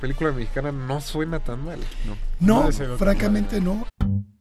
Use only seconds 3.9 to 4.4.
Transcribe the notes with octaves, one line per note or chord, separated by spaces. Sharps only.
G2